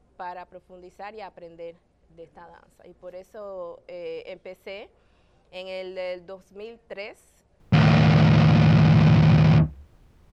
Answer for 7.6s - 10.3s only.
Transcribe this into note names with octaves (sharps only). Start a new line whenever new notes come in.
D#2 A2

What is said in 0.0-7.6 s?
para profundizar y aprender de esta danza. Y por eso eh, empecé en el 2003